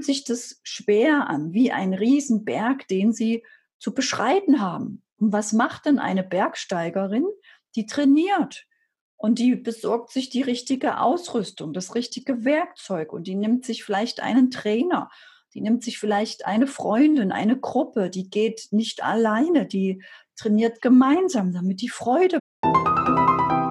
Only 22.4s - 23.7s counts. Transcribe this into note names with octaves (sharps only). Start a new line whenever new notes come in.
C2 C3 E3 A5
C6
D#6
E6
C2 C3 E3 D#6
B5
C6
B5
C3 E3 G5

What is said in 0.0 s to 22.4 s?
sich das schwer an, wie ein Riesenberg, den sie zu beschreiten haben. Und was macht denn eine Bergsteigerin? Die trainiert und die besorgt sich die richtige Ausrüstung, das richtige Werkzeug und die nimmt sich vielleicht einen Trainer, die nimmt sich vielleicht eine Freundin, eine Gruppe, die geht nicht alleine, die trainiert gemeinsam, damit die Freude